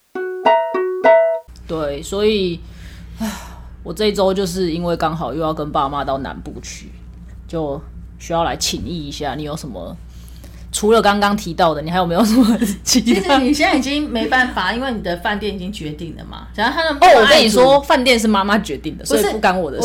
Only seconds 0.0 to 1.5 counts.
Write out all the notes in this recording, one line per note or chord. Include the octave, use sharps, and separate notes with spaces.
F#4
B4 E5 A#5
F#4
B4 E5 A#5